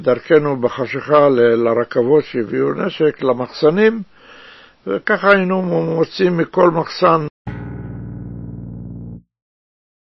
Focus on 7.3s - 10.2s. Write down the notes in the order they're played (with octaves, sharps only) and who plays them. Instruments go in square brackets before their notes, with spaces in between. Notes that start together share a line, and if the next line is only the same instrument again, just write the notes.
[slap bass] A#1 G2 C#3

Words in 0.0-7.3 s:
דרכנו בחשיכה לרכבות שהביאו נשק, למחסנים, וככה היינו מוצאים מכל מחסן